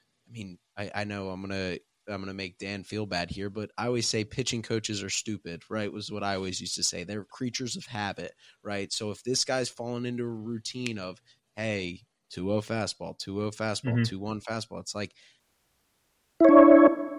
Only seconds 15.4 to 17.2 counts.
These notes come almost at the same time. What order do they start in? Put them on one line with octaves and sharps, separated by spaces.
E4 C#5 D4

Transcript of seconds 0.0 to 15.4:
i mean I, I know i'm gonna i'm gonna make dan feel bad here but i always say pitching coaches are stupid right was what i always used to say. They're creatures of habit right? So if this guy's fallen into a routine of hey 2-0 fastball 2-0 fastball Mhm. 2-1 fastball it's like